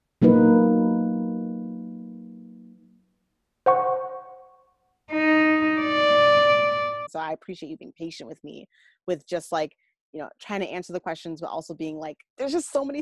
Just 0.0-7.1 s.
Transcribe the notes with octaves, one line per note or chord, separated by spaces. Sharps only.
F#3 A#3 D#4 B4
C5 F#5 C#6
D#4
D5